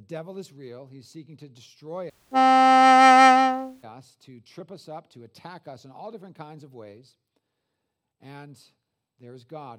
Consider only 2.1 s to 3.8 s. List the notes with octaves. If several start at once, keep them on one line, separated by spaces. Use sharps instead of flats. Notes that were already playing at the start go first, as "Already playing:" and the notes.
C4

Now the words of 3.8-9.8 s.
us, to trip us up, to attack us in all different kinds of ways. And there is God,